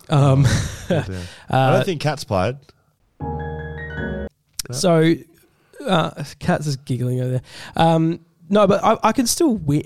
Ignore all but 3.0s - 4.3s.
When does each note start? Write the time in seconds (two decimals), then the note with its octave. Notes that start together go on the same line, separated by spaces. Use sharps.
3.20 D#2 C#3 A#3 G#5
3.39 G#6
3.59 G#6
3.78 A#6
3.90 F#6
3.97 C#2 C#3 F#3 A#3 C#4 G#6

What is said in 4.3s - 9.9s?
so, uh, Kat's is giggling over there. Um, no, but I, I can still win.